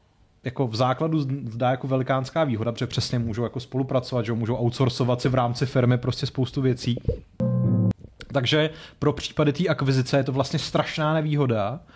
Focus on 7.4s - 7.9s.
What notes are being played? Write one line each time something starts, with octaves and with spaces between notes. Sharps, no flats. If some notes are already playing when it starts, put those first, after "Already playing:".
Already playing: B2 F#3 A3 C5
A2 F#3 B3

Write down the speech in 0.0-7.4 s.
jako v základu zdá jako velikánská výhoda, protože přesně můžou jako spolupracovat, že můžou outsourcovat si v rámci firmy prostě spoustu věcí.